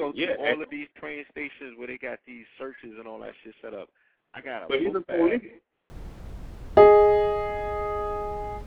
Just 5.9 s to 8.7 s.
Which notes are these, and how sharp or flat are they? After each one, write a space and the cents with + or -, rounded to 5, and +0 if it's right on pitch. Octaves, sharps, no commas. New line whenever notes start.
G#4 +0 D#5 +0